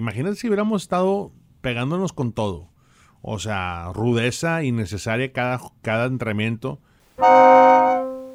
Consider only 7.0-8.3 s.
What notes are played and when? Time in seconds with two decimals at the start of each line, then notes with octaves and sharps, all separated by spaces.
7.22 C4 D#4 F#5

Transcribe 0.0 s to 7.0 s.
Imagínate si hubiéramos estado pegándonos con todo. O sea, rudeza innecesaria cada, cada entrenamiento.